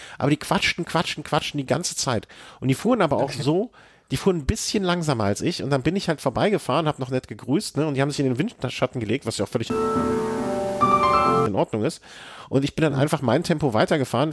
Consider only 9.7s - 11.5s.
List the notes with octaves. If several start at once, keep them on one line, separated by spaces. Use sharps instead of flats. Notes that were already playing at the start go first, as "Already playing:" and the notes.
Already playing: E2 B2 A3 E6
E2 B2 A3
B2 G3
B2 G3 D6
D6
C6
E6
C3 F3 A3